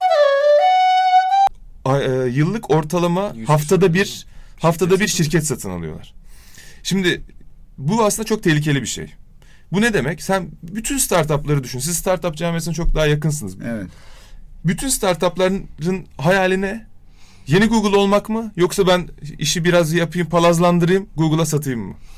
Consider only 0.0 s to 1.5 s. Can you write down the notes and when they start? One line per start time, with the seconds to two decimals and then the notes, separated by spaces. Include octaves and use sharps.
0.01 F#5
0.09 E5
0.15 D5
0.23 C#5
0.41 D5
0.59 F#5
1.30 G5